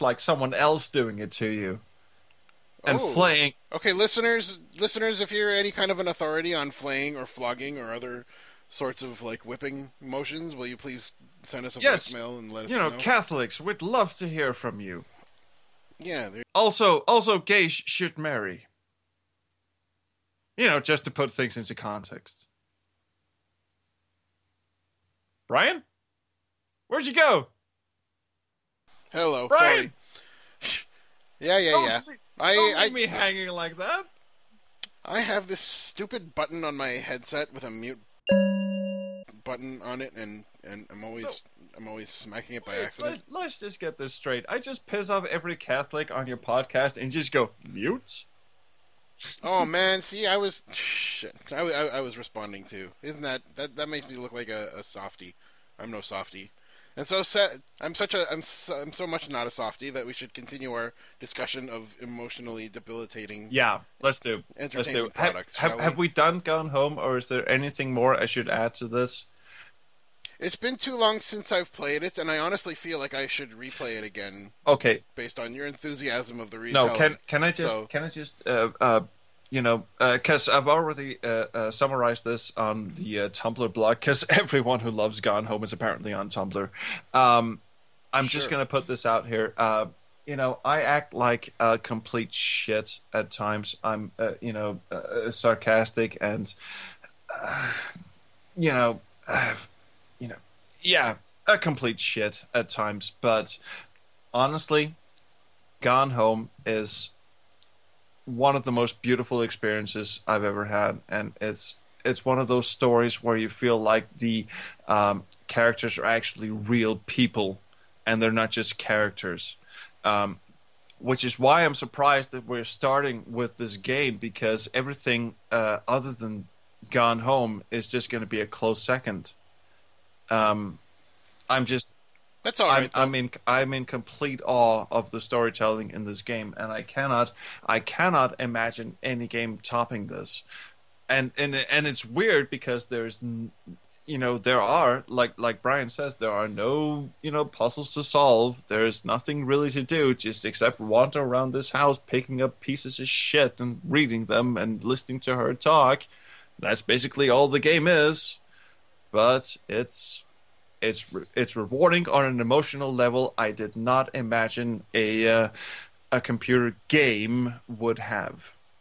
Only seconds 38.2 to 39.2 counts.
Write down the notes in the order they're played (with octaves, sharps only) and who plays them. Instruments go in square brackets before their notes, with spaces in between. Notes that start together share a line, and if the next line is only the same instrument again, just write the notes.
[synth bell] G3 C#5 F7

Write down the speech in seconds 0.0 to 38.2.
like someone else doing it to you, and Oh. flaying. Okay, listeners, listeners, if you're any kind of an authority on flaying or flogging or other sorts of like whipping motions, will you please send us a Yes, voicemail and let us You know, know? Catholics, we'd love to hear from you. yeah, there- Also, also, gays should marry. You know, just to put things into context. Brian, where'd you go? hello, Brian, sorry. Yeah, yeah, don't, yeah. I, don't I, leave me hanging like that. I have this stupid button on my headset with a mute